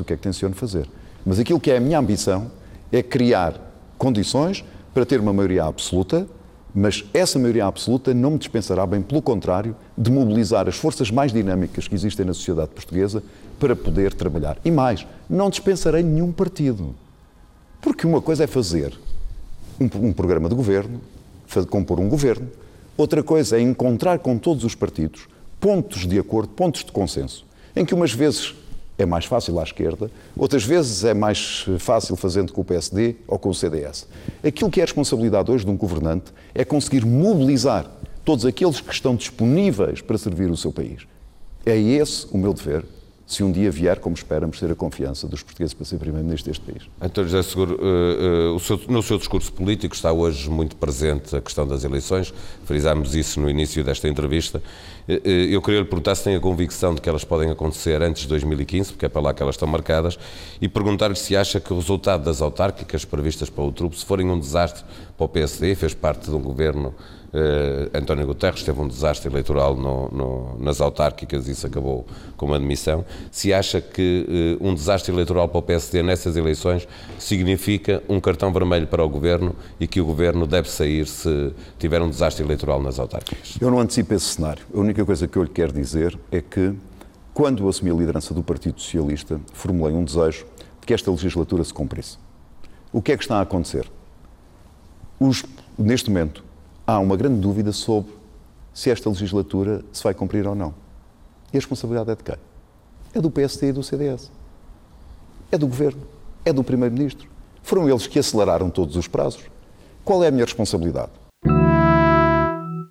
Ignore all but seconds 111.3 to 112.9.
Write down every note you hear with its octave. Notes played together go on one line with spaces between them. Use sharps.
D2 E3 E4 F#4 E6